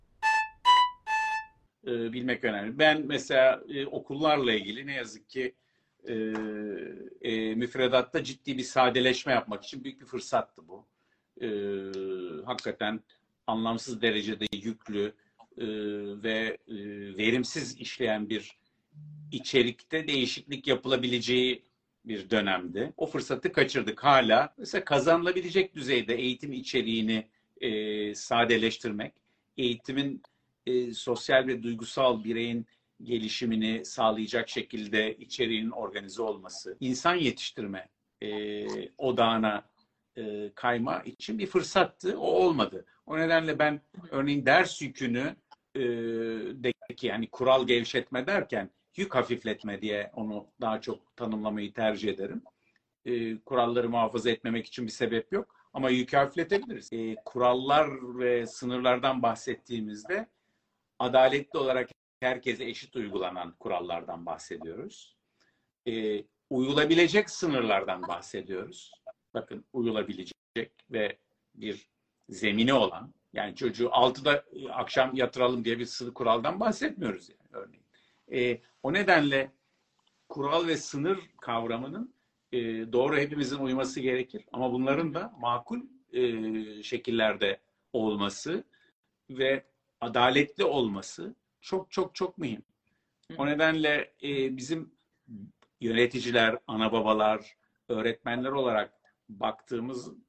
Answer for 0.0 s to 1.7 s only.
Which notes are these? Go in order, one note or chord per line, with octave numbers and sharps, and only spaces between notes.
A5
B5
A5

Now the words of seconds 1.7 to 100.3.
e, bilmek önemli. Ben mesela e, okullarla ilgili ne yazık ki e, e, müfredatta ciddi bir sadeleşme yapmak için büyük bir fırsattı bu. E, hakikaten anlamsız derecede yüklü e, ve e, verimsiz işleyen bir içerikte değişiklik yapılabileceği bir dönemdi. O fırsatı kaçırdık hala. Mesela kazanılabilecek düzeyde eğitim içeriğini e, sadeleştirmek, eğitimin e, sosyal ve duygusal bireyin gelişimini sağlayacak şekilde içeriğin organize olması, insan yetiştirme e, odağına e, kayma için bir fırsattı. O olmadı. O nedenle ben örneğin ders yükünü e, deki yani kural gevşetme derken yük hafifletme diye onu daha çok tanımlamayı tercih ederim. E, kuralları muhafaza etmemek için bir sebep yok ama yükü hafifletebiliriz. E, kurallar ve sınırlardan bahsettiğimizde adaletli olarak herkese eşit uygulanan kurallardan bahsediyoruz. E, uyulabilecek sınırlardan bahsediyoruz. Bakın uyulabilecek ve bir zemini olan yani çocuğu 6'da akşam yatıralım diye bir sınır kuraldan bahsetmiyoruz yani örneğin. E, o nedenle kural ve sınır kavramının e, doğru hepimizin uyması gerekir. Ama bunların da makul e, şekillerde olması ve adaletli olması çok çok çok mühim. O nedenle e, bizim yöneticiler, ana babalar, öğretmenler olarak baktığımız